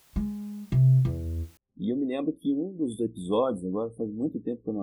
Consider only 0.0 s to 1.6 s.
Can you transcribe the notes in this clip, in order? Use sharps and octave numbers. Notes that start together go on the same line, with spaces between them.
G#3
C3
E2